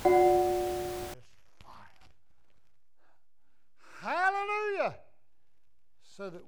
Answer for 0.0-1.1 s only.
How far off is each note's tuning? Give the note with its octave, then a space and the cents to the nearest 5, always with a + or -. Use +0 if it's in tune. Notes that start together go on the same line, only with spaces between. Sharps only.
F4 +35 D5 +0 F#5 +0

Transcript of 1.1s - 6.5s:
as fire. Hallelujah! So that